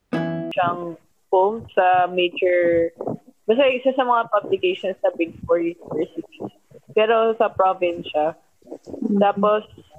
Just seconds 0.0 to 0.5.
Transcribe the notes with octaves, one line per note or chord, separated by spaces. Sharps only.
F#2 E3 B3 E4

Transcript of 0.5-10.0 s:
siyang poem sa major, basta isa sa mga publications sa Big Four universities. Pero sa province siya. Tapos,